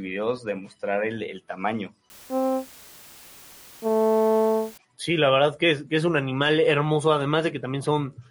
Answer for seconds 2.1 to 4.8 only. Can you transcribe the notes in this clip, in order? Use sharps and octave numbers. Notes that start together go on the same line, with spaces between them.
C4
A3